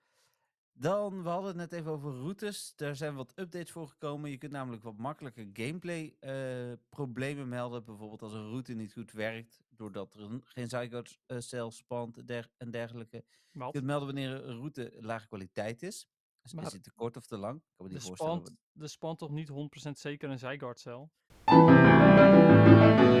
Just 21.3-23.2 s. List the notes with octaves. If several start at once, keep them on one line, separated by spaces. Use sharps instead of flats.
A5
E3 B5
C3
D2
G3
G3
E3
A2
A2
A3
B2